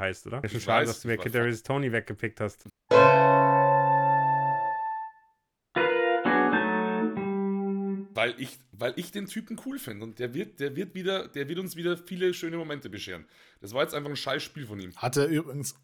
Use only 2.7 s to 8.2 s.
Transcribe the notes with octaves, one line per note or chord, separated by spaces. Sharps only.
C#3 C#4 E4 B4 C5 A5
F4 A#4 B4 F5
F#3 B3 D4 F#4 G#4
F#3 A3 D#4 A5 G6
G3